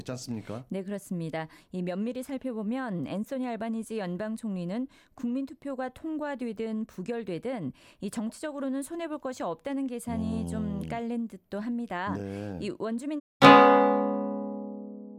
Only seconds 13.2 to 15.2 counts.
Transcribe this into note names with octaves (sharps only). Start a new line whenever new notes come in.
G#3 B3 C#4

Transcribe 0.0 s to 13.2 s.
있지 않습니까? 네, 그렇습니다. 이 면밀히 살펴보면 앤소니 알바니지 연방 총리는 국민 투표가 통과되든 부결되든 이 정치적으로는 손해 볼 것이 없다는 계산이 음. 좀 깔린 듯도 합니다. 네. 이 원주민